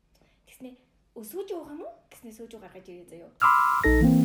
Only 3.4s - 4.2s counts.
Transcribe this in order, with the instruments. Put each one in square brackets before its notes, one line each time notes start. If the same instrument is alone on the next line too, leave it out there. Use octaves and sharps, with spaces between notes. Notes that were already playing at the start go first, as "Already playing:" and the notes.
[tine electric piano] B5 C6 D6 E6 F6
A#1 D#4 A4 A#6
E3 A#3 C4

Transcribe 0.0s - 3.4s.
тэгснэ өсөж уух юм уу? Гэснэ сөөж гаргаж ирээ заяа.